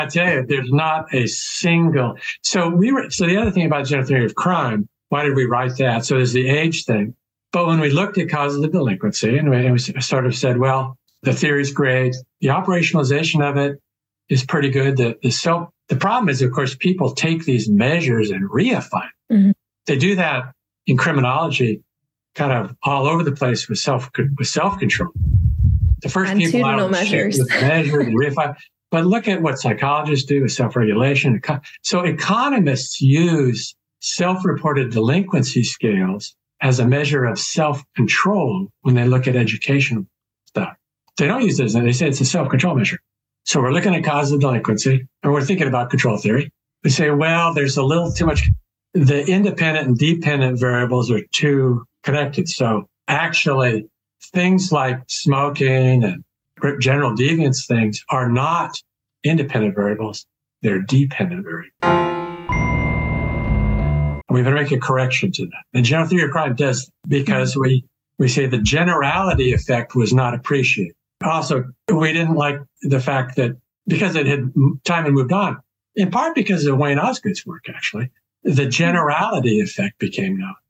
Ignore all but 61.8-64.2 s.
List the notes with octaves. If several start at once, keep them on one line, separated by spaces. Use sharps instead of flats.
E3 F3
D1 A#1 D#2 B5 C7
G#1 C#2
D2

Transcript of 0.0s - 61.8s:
I, I tell you, there's not a single. So we were. So the other thing about general theory of crime. Why did we write that? So there's the age thing. But when we looked at causes of delinquency and we, sort of said, well, the theory is great. The operationalization of it is pretty good. The, the self, the problem is, of course, people take these measures and reify. Mm-hmm. They do that in criminology, kind of all over the place with self with self control. The first people out measures, measure and reify. But look at what psychologists do with self regulation. So economists use self reported delinquency scales as a measure of self control when they look at educational stuff. They don't use this. And they say it's a self control measure. So we're looking at causes of delinquency and we're thinking about control theory. We say, well, there's a little too much. The independent and dependent variables are too connected. So actually things like smoking and general deviance things are not independent variables. They're dependent variables.